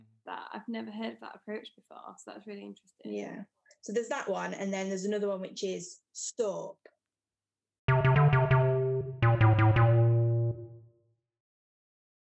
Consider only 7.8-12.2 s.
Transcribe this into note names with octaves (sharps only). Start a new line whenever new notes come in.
C3
C3
D3
C3
C3
A#2
A2
A2
A#2